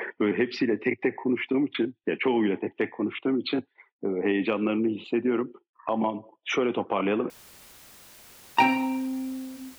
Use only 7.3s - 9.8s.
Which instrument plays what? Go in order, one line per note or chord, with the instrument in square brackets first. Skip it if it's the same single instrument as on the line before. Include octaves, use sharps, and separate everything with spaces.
[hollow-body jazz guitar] C4 G5 A#5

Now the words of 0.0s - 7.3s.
Böyle hepsiyle tek tek konuştuğum için ya çoğuyla tek tek konuştuğum için e, heyecanlarını hissediyorum. Ama şöyle toparlayalım.